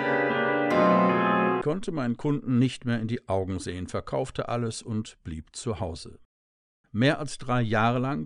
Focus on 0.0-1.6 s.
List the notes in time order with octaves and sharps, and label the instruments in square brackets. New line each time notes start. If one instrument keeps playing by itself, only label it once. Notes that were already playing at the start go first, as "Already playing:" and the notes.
Already playing: [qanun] C#3 [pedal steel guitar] A#3 D4 G4 B4
[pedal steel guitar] A#3 D4 G4 B4
[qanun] B2 [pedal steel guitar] F#3 A3 C4 F4 G#4
[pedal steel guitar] F#3 A3 C4 F4 G#4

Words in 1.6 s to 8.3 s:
konnte meinen Kunden nicht mehr in die Augen sehen, verkaufte alles und blieb zu Hause. Mehr als drei Jahre lang